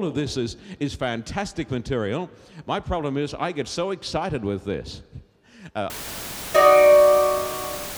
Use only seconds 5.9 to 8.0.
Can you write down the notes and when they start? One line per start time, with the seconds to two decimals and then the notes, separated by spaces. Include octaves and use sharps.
6.54 D#4 F#4 D5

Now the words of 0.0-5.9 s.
of this is, is fantastic material. My problem is I get so excited with this Uh,